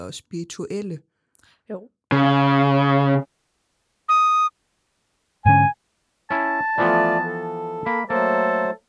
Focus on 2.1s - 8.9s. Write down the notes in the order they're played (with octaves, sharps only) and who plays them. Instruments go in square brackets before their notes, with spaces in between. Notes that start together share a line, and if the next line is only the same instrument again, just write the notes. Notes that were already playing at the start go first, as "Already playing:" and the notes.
[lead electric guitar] C#3
[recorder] D#6
[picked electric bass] G#2 D3 C#4 [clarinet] G#5
[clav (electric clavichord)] C#4 E4 [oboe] A5
[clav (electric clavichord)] E3 F3 B3 [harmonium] A3 F4 D5
[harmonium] A4
[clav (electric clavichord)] A#3 [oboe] B5
[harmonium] F#3 A3 C5 [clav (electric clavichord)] A#3 [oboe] A4